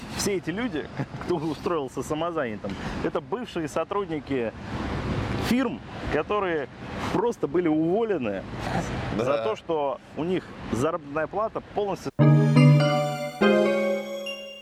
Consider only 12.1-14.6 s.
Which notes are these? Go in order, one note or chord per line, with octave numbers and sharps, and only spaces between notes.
D3 A#3 D#4 G#4 D5
D3 B3 D5 D#6 C7 F7
D5 F#5 D6 F6 C7
G#3 F4 G4 C5 D#5 G5
C#5
F7